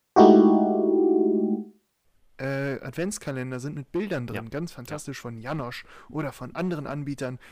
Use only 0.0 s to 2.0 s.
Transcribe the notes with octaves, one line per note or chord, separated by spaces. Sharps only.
G#3 A3 D#4 E4 F#4 G4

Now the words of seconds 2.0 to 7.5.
äh, Adventskalender sind mit Bildern drin, ja. ganz fantastisch von Janosch oder von anderen Anbietern.